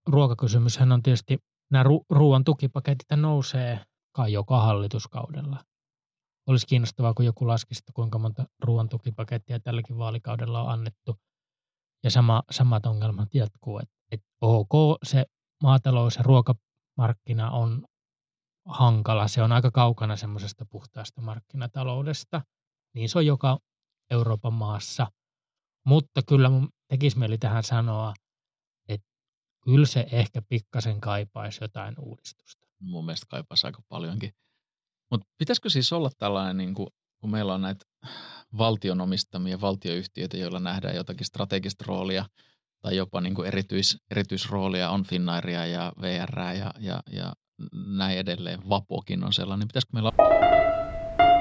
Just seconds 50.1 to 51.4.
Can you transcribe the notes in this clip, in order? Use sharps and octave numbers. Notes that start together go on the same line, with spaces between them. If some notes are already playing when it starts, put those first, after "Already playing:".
D#5
E5
F5
E5
F5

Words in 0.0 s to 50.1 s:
ruokakysymyshän on tietysti, nämä ru, ruoan tukipaketit nousee kai joka hallituskaudella. Olisi kiinnostavaa, kun joku laskisi, kuinka monta ruoan tukipakettia tälläkin vaalikaudella on annettu. Ja sama, samat ongelmat jatkuu, että et ok, se maatalous ja ruokamarkkina on hankala. Se on aika kaukana semmoisesta puhtaasta markkinataloudesta– niin se on joka Euroopan maassa. Mutta kyllä mun tekisi mieli tähän sanoa, että kyllä se ehkä pikkasen kaipaisi jotain uudistusta. Mun mielestä kaipaisi aika paljonkin. Mutta pitäisikö siis olla tällainen, niin kun meillä on näitä valtion omistamia valtioyhtiöitä, joilla nähdään jotakin strategista roolia tai jopa niin kuin erityis, erityisroolia on Finnairia ja VR ja, ja, ja näin edelleen. Vapokin on sellainen. Pitäisikö meillä